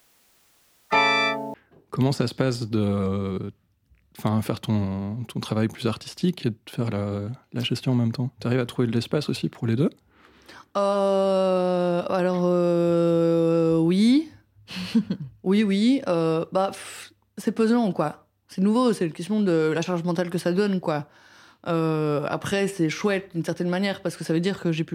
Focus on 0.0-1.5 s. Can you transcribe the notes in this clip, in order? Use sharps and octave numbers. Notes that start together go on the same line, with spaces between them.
C#3 A3 A4 E5 A5 D6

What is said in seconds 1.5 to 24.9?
Comment ça se passe de enfin, faire ton, ton travail plus artistique et de faire la, la gestion en même temps Tu arrives à trouver de l'espace aussi pour les deux? Euh, Alors, euh, oui. oui, oui. Euh, bah, c'est pesant, quoi. C'est nouveau, c'est une question de la charge mentale que ça donne, quoi. Euh, après, c'est chouette d'une certaine manière parce que ça veut dire que j'ai pu